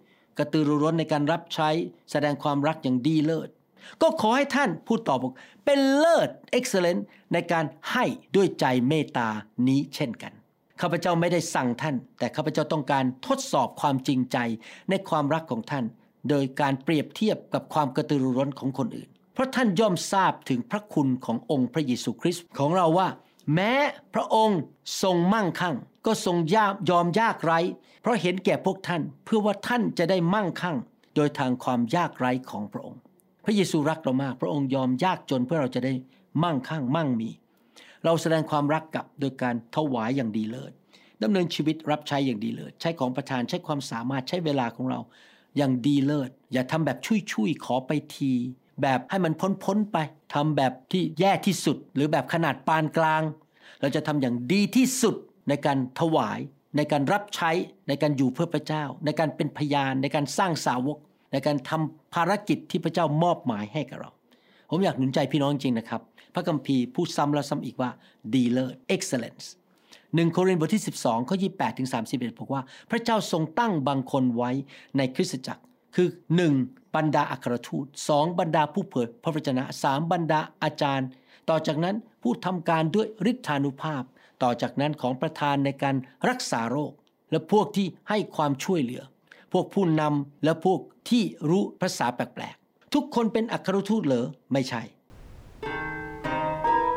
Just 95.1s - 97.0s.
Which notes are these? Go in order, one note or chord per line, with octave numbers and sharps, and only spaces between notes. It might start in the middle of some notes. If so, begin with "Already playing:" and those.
D#3 A4
D#3 D#4 C5
E4 A#4 B4 A#5